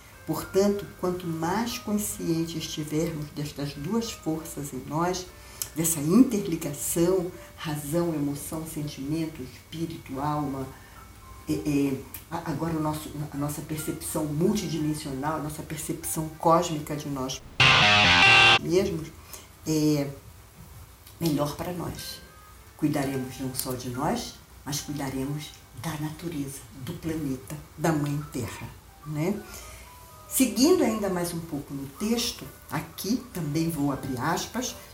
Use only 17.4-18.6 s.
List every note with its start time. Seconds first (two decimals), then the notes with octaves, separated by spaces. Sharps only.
17.61 D#2 C3
17.82 G#2
18.05 F2
18.23 A#2 G4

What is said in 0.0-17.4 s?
Portanto, quanto mais conscientes estivermos destas duas forças em nós, dessa interligação, razão, emoção, sentimento, espírito, alma, é, é, agora o nosso, a nossa percepção multidimensional, a nossa percepção cósmica de nós